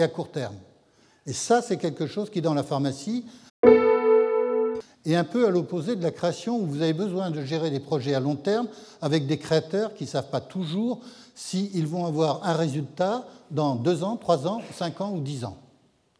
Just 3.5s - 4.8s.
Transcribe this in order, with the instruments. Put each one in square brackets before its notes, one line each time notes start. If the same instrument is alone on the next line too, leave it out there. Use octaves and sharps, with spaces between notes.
[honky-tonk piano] B3 A4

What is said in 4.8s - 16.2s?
est un peu à l'opposé de la création où vous avez besoin de gérer des projets à long terme avec des créateurs qui ne savent pas toujours s'ils vont avoir un résultat dans deux ans, trois ans, cinq ans ou dix ans.